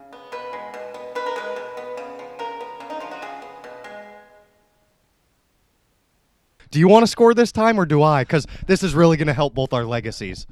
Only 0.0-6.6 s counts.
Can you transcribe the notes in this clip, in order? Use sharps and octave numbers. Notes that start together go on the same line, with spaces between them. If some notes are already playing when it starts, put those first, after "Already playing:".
Already playing: C#3
B3
B2 B4
G#3
B2
B3
B2 B4
A#4
G#3 B4
B2
B3
C#3
F3
C#3 A#4
B3
C#3
D#4
F3 F4
F#4
C#3 G#4
B3
B2
G#3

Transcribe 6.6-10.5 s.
"Do you want to score this time or do I?" Because this is really going to help both our legacies.